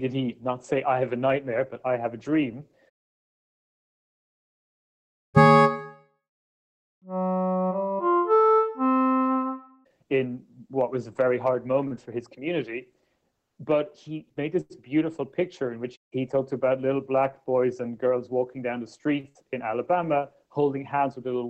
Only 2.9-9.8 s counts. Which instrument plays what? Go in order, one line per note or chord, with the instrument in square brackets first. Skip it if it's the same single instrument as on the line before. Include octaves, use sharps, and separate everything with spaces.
[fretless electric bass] D#3 A#3 [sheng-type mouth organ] G#4 C#5
[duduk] F#3
G3
F4
A4
C4